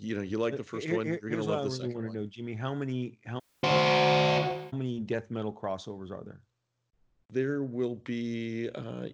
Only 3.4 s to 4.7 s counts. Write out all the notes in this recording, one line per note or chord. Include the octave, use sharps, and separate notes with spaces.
F#4 C5